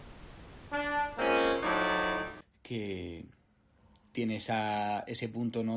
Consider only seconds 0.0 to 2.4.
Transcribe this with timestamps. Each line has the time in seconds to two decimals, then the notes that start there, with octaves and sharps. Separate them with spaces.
0.73 D4
1.18 F3 G#3 A#3 C4 C#4
1.63 A2 F3 F#3 D#4 E4 D5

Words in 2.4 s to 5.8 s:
que, tiene esa, ese punto ¿no?